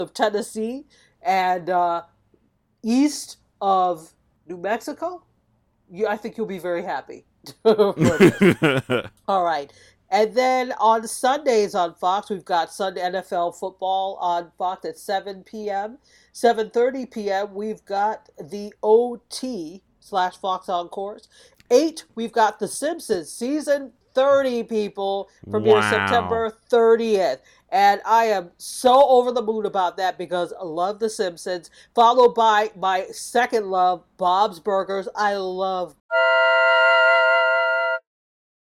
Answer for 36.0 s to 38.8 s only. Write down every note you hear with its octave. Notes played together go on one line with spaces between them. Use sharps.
C5 E5 A#5 F6